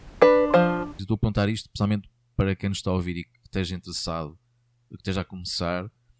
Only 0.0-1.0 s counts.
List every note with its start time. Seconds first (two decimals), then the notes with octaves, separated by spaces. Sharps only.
0.22 D4 B4
0.54 F3 C5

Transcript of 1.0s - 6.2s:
Estou a apontar isto, especialmente para quem nos está a ouvir e que esteja interessado, que esteja a começar,